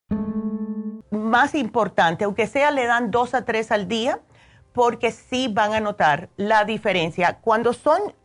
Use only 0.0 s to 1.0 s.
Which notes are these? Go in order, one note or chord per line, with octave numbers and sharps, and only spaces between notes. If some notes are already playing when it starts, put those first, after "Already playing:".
G#3 A3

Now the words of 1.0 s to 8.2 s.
más importante, aunque sea le dan dos a tres al día, porque sí van a notar la diferencia. Cuando son